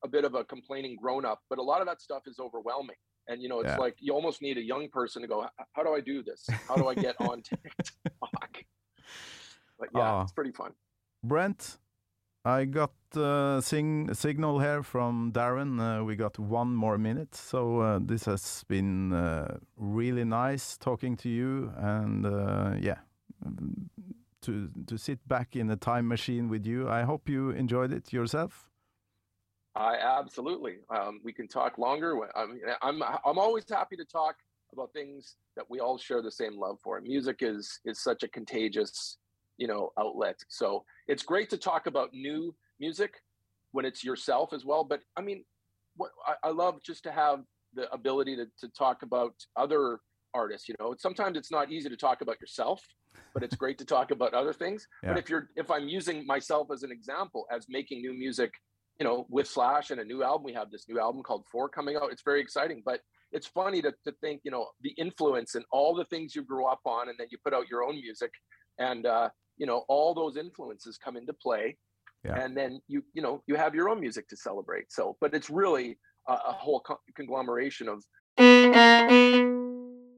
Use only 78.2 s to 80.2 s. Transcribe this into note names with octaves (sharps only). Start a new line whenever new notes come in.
B3
A#3
B3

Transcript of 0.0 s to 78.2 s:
a bit of a complaining grown up, but a lot of that stuff is overwhelming. And you know, it's Yeah. like you almost need a young person to go, how do I do this? How do I get on TikTok? But yeah, Oh. it's pretty fun. Brent, I got uh, sing signal here from Darren. Uh, we got one more minute, so uh, this has been uh, really nice talking to you, and uh, yeah, to to sit back in a time machine with you. I hope you enjoyed it yourself. I absolutely. Um, we can talk longer. I mean, I'm I'm always happy to talk about things that we all share the same love for. Music is is such a contagious, you know, outlet. So it's great to talk about new music when it's yourself as well. But I mean, what I, I love just to have the ability to to talk about other artists. You know, sometimes it's not easy to talk about yourself, but it's great to talk about other things. Yeah. But if you're if I'm using myself as an example as making new music you know, with Slash and a new album. We have this new album called Four coming out. It's very exciting, but it's funny to, to think, you know, the influence and all the things you grew up on, and then you put out your own music, and uh, you know, all those influences come into play, Yeah. and then you, you know, you have your own music to celebrate. So, but it's really a, a whole co- conglomeration of